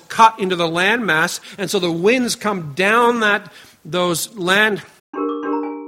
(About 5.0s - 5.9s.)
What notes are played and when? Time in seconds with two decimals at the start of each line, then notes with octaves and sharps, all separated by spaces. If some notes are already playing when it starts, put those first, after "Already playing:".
5.13 D4 G4 A#4 C6
5.29 D6
5.43 D4 G4 A#4 C6
5.53 A#5
5.63 G#5